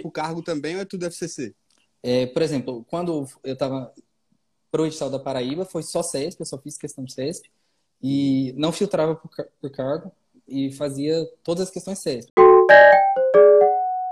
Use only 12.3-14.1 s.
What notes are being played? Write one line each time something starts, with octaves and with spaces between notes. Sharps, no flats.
F#4 A4 G5 C6
D5 D#5 G#5 G6 G#6 A#6
G5
C5
G#4 D5
F#5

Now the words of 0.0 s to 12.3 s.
por cargo também ou é tudo FCC? É, por exemplo, quando eu estava pro edital da Paraíba, foi só CESP, eu só fiz questão de CESP e não filtrava por, por cargo e fazia todas as questões CESP.